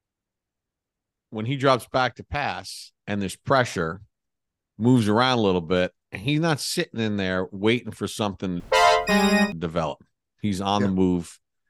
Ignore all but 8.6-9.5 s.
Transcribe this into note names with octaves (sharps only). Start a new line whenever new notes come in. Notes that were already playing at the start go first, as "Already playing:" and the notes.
A4 C5 D#5 F5 B5 C6
G3 G#3 A#6 D#7